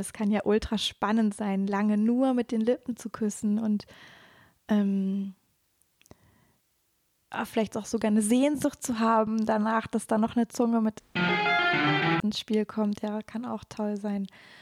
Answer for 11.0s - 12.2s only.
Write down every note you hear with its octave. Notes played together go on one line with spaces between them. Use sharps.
F3
G#4
F5
F4
D3
G4
E3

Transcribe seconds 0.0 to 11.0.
Es kann ja ultra spannend sein, lange nur mit den Lippen zu küssen und ähm, ah, vielleicht auch sogar eine Sehnsucht zu haben danach, dass da noch eine Zunge mit